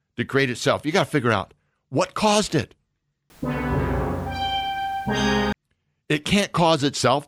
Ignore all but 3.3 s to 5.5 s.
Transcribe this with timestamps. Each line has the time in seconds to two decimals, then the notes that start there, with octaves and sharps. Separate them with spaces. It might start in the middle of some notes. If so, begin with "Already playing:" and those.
3.42 C2 D3 B3
3.70 B1 F2 C#3
4.26 G5
5.06 C2 C3 G#3 A#5 G6 G#6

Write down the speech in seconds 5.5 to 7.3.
It can't cause itself.